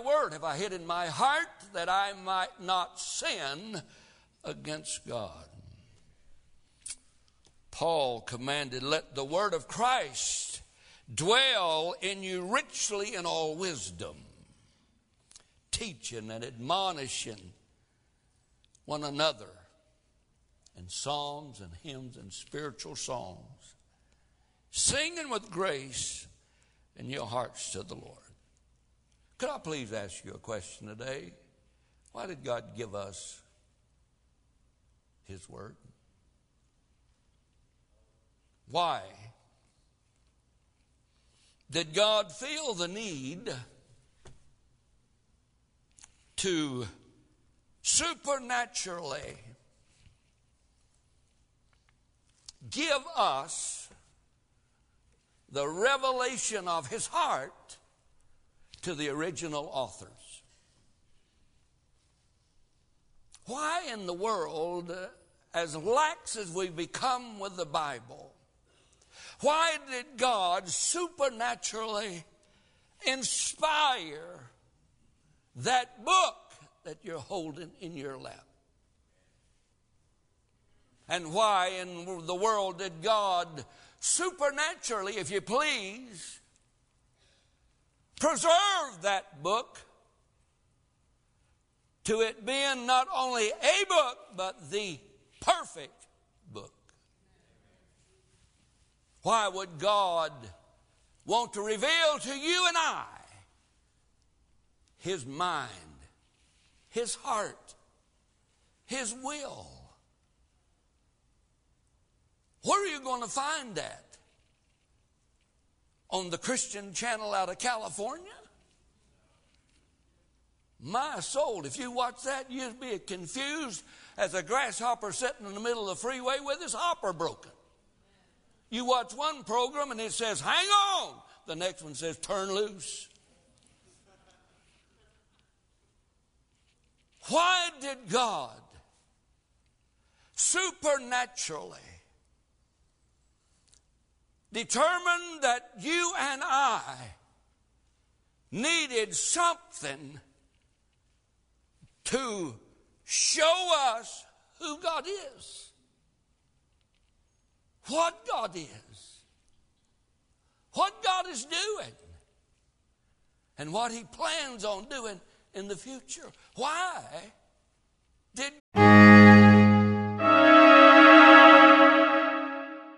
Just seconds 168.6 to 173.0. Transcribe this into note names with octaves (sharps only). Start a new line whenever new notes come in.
G#2 G#4
C#4 D#4 C#5 E5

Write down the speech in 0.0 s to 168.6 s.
word have I hid in my heart that I might not sin against God. Paul commanded, Let the word of Christ dwell in you richly in all wisdom, teaching and admonishing one another in psalms and hymns and spiritual songs singing with grace in your hearts to the Lord. Could I please ask you a question today? Why did God give us His Word? Why? Did God feel the need to supernaturally give us the revelation of his heart to the original authors. Why in the world, as lax as we become with the Bible, why did God supernaturally inspire that book that you're holding in your lap? And why in the world did God supernaturally, if you please, preserve that book to it being not only a book, but the perfect book? Why would God want to reveal to you and I His mind, His heart, His will? Where are you going to find that? On the Christian channel out of California? My soul, if you watch that, you'd be confused as a grasshopper sitting in the middle of the freeway with his hopper broken. You watch one program and it says, hang on. The next one says, turn loose. Why did God supernaturally determine that you and I needed something to show us who God is, what God is, what God is doing, and what He plans on doing in the future. Why did